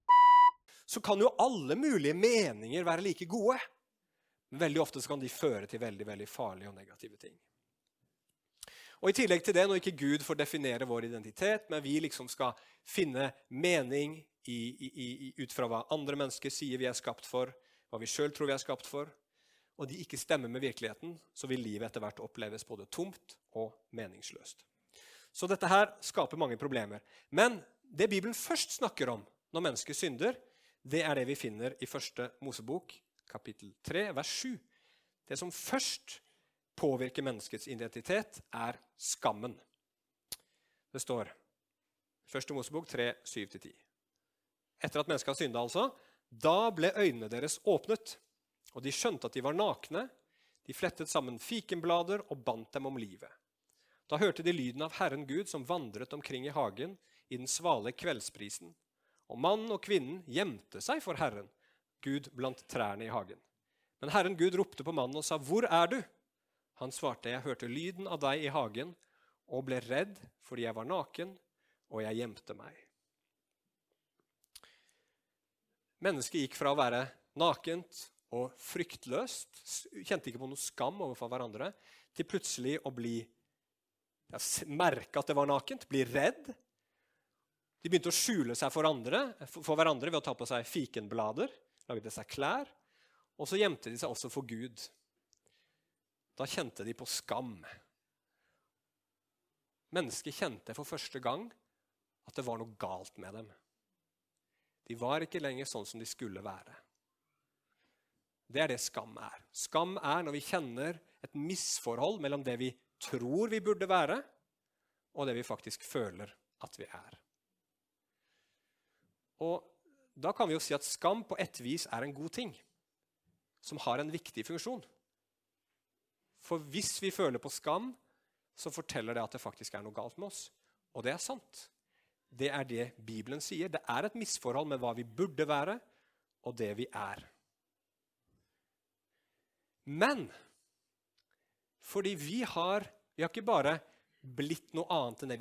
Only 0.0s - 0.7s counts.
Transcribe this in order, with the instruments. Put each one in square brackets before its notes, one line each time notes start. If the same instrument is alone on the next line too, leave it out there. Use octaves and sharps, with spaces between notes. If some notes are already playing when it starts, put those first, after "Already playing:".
[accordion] B5